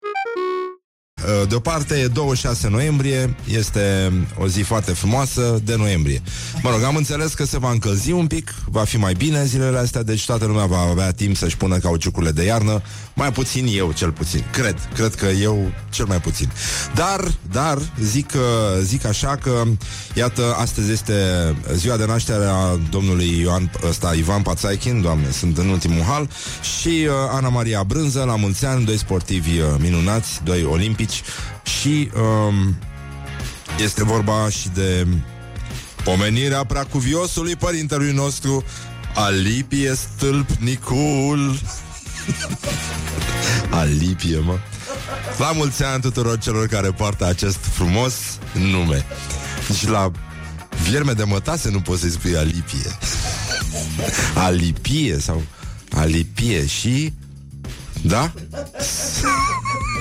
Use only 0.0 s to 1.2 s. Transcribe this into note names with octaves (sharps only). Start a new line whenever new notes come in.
G#4
G5
A#4
F#4